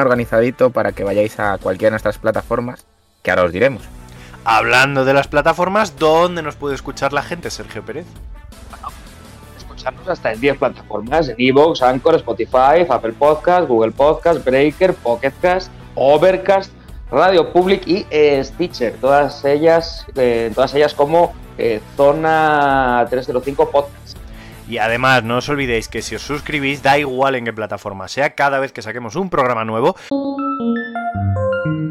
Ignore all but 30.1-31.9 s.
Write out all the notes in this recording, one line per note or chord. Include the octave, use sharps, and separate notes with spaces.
C#4
C#4
E6
A#3
A6
F5
G2
C5
F6
D#3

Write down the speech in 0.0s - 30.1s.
organizadito para que vayáis a cualquiera de nuestras plataformas que ahora os diremos. Hablando de las plataformas, ¿dónde nos puede escuchar la gente, Sergio Pérez? Hasta en 10 plataformas, en Evox, Anchor, Spotify, Apple Podcast, Google Podcast, Breaker, Pocket Cast, Overcast, Radio Public y eh, Stitcher. Todas ellas, eh, todas ellas como eh, Zona 305 Podcast. Y además, no os olvidéis que si os suscribís, da igual en qué plataforma sea, cada vez que saquemos un programa nuevo,